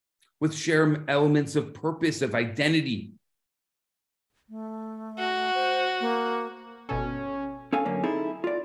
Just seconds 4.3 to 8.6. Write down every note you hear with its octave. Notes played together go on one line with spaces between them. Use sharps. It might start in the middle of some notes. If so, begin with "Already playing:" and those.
A3
F#4
C5
A#3
G1 B2 C#4 A4
C#4 A4 F5 G#5
F#2 D3 A#3 C#4
C4 D#4 E4 G#4 A4
F4 D5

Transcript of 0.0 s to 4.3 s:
with shared elements of purpose, of identity,